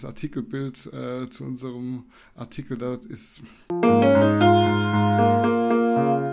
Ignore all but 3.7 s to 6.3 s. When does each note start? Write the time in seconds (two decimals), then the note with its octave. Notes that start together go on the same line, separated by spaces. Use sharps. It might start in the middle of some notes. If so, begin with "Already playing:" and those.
Already playing: F3
3.83 A#3
3.88 G#2
4.02 C#4
4.15 G#2
4.21 D#4
4.41 G#2 F4
4.66 G#2
4.93 G#2
5.18 A#3
5.44 A#3
5.70 A#3
5.96 C#3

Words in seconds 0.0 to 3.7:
Artikelbild äh, zu unserem Artikel, da ist